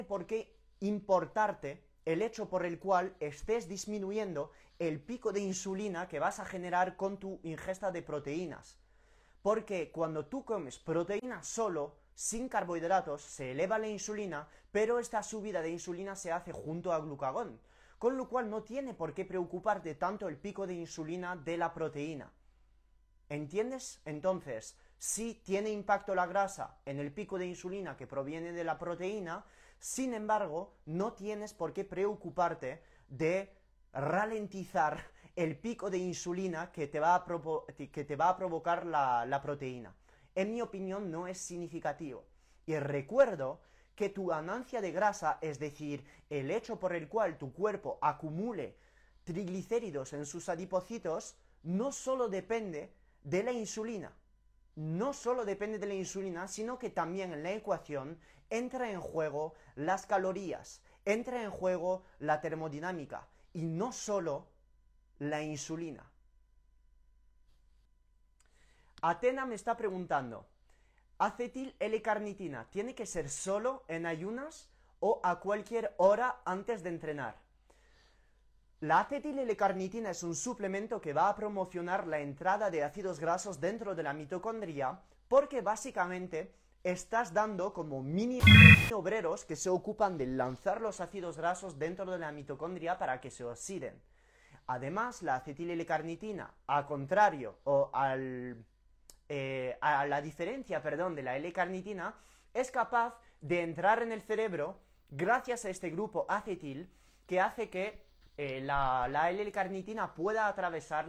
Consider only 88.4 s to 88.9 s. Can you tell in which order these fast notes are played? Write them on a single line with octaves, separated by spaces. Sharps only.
F#2 G#3 A2 D#3 E3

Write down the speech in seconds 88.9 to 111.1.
obreros que se ocupan de lanzar los ácidos grasos dentro de la mitocondria para que se oxiden. Además, la acetil-L-carnitina, a contrario o al, eh, a la diferencia, perdón, de la L-carnitina, es capaz de entrar en el cerebro gracias a este grupo acetil que hace que eh, la, la L-carnitina pueda atravesar